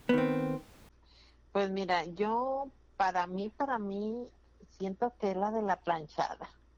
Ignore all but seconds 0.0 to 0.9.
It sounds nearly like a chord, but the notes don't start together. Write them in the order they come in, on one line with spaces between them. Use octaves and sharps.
B3 D#3 C4